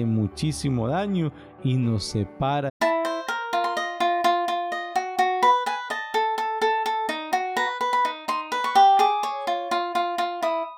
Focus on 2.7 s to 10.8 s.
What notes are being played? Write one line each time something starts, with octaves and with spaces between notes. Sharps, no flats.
E4 A5
C5
A#4
F4
C6
D#5
F4
F4
F4
D#5
F#4
F#4
B4 B5
B4 G#5
D#5 A5
A4
A4
A4
A4
D#4
F#4
B4 A#5
B4
B5
D#4
D#4 C6
B4
C#6
G4
G#4 D6
C#5
F4
F4
F4
F4
E4 D#6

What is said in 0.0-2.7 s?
muchísimo daño y nos separa